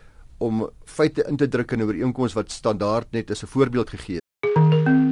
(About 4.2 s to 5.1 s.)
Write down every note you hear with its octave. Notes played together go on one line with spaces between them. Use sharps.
G#4
D#3
A#4
C4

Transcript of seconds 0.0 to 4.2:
om feite in te druk in 'n ooreenkoms wat standaard net as 'n voorbeeld gegee